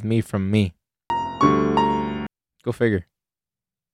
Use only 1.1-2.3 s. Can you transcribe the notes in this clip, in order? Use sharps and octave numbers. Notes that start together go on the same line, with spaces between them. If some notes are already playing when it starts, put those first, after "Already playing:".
Already playing: F1 A#5
D2 D3 G3 C#6
A#5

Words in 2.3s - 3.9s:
Go figure.